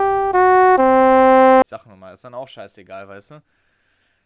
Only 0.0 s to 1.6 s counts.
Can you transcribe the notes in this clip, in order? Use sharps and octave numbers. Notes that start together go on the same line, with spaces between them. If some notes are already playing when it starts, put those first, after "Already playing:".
Already playing: G4
F#4
C4